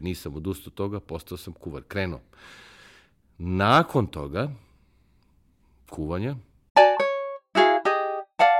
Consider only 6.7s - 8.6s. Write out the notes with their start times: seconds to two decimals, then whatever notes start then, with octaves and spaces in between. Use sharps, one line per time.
6.76 F#4 D5 G#5 A5
7.00 C#5
7.55 E4 F#4 G#4 F5
7.85 G4 G#4 D#5
8.39 D5 F5 F#5 A5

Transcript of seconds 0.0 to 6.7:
Nisam odustao toga, postao sam kuvar. Krenuo Nakon toga, kuvanja,